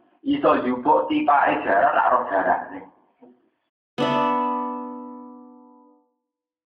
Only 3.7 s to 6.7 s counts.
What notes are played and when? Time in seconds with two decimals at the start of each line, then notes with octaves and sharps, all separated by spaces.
3.98 B3 D4 E5